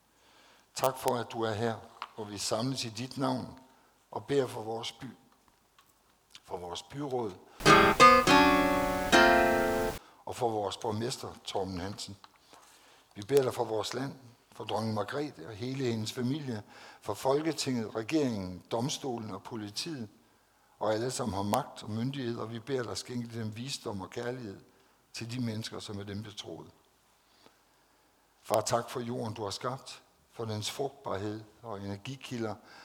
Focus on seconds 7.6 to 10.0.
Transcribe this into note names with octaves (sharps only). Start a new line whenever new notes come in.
F2 A2 G3 G#3
B3 C5
F#3 C#4 D4
A3 A#3 C4 F4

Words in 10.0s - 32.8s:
og for vores borgmester, Torben Hansen. Vi beder dig for vores land, for dronning Margrethe og hele hendes familie, for Folketinget, regeringen, domstolen og politiet, og alle, som har magt og myndighed, og vi beder dig skænke dem visdom og kærlighed til de mennesker, som er dem betroet. Far, tak for jorden, du har skabt, for dens frugtbarhed og energikilder,